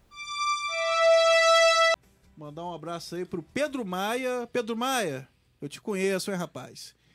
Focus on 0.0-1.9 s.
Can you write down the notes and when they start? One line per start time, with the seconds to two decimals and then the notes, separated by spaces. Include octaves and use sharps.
0.11 D6
0.67 E5